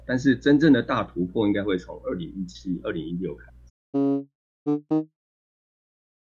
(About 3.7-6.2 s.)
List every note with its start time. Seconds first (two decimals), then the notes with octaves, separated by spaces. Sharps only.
3.94 C#3
4.66 D3
4.91 D#3